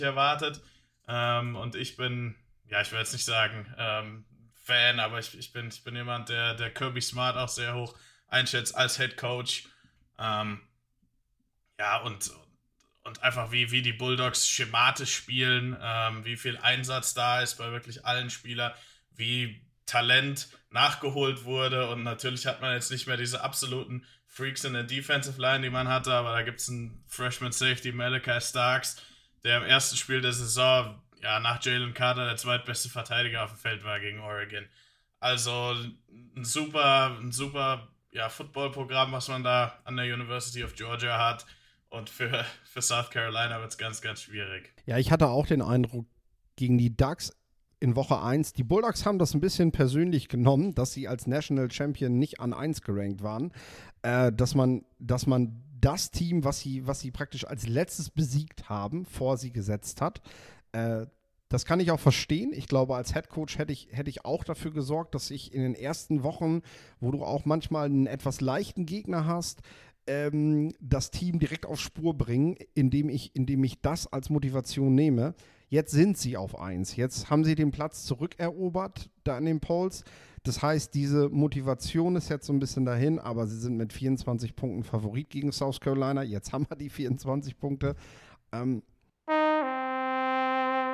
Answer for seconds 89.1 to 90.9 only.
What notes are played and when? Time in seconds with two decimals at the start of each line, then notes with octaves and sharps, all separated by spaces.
89.29 D#4
89.63 C4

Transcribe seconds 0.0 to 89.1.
erwartet. Ähm, und ich bin, ja, ich will jetzt nicht sagen ähm, Fan, aber ich, ich, bin, ich bin jemand, der, der Kirby Smart auch sehr hoch einschätzt als Head Coach. Ähm, ja, und, und einfach wie, wie die Bulldogs schematisch spielen, ähm, wie viel Einsatz da ist bei wirklich allen Spielern, wie Talent nachgeholt wurde und natürlich hat man jetzt nicht mehr diese absoluten Freaks in der Defensive Line, die man hatte, aber da gibt es einen Freshman Safety, Malachi Starks, der im ersten Spiel der Saison ja nach Jalen Carter der zweitbeste Verteidiger auf dem Feld war gegen Oregon. Also ein super, ein super ja, Footballprogramm, was man da an der University of Georgia hat. Und für, für South Carolina wird es ganz, ganz schwierig. Ja, ich hatte auch den Eindruck, gegen die Ducks in Woche 1. Die Bulldogs haben das ein bisschen persönlich genommen, dass sie als National Champion nicht an 1 gerankt waren. Äh, dass, man, dass man das Team, was sie, was sie praktisch als letztes besiegt haben, vor sie gesetzt hat. Äh, das kann ich auch verstehen. Ich glaube, als Head Coach hätte ich, hätte ich auch dafür gesorgt, dass ich in den ersten Wochen, wo du auch manchmal einen etwas leichten Gegner hast, ähm, das Team direkt auf Spur bringen, indem ich, indem ich das als Motivation nehme. Jetzt sind sie auf 1. Jetzt haben sie den Platz zurückerobert da in den Polls. Das heißt, diese Motivation ist jetzt so ein bisschen dahin, aber sie sind mit 24 Punkten Favorit gegen South Carolina. Jetzt haben wir die 24 Punkte. Ähm,